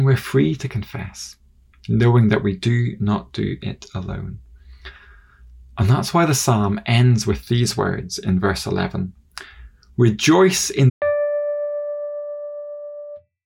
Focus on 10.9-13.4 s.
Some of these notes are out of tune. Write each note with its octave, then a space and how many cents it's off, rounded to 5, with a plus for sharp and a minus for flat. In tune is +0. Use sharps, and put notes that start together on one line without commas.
D5 -5